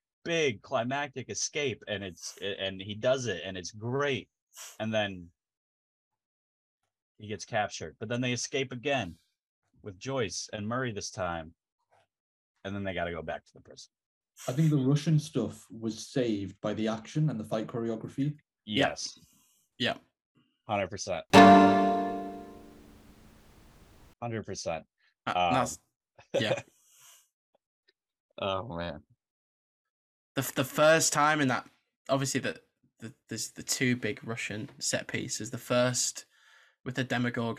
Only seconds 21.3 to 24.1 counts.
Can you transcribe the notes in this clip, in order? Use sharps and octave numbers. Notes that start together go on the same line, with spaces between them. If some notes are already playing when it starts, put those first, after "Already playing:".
G3 A3 A#3 D4 F4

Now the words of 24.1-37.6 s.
100% Uh, Um, that's- yeah. oh man the the first time in that obviously the, the there's the two big Russian set pieces. The first with the demagogue